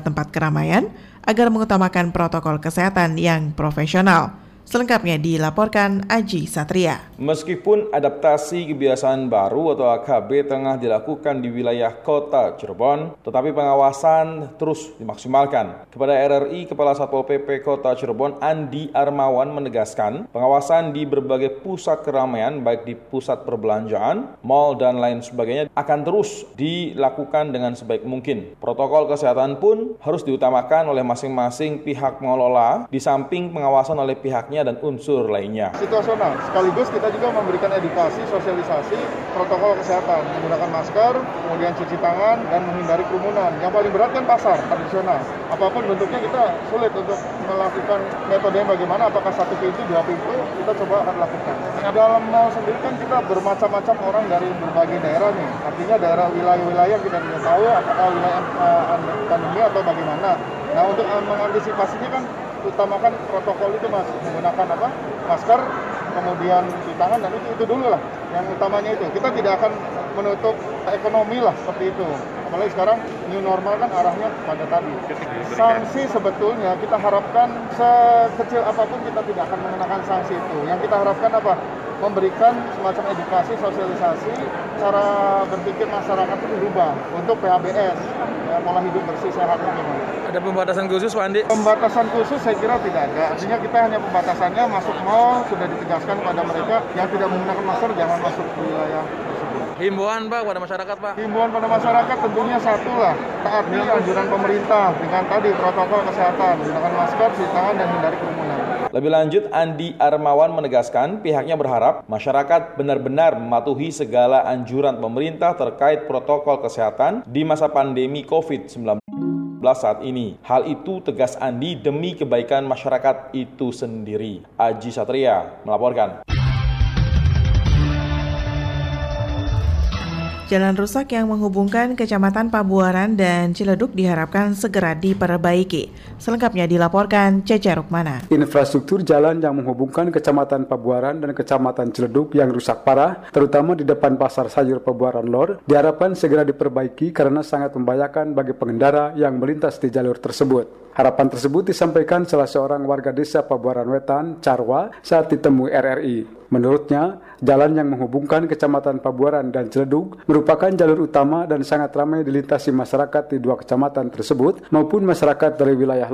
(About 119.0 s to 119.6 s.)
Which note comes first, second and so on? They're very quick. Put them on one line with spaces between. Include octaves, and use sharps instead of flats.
G#3 C#4 E3 F4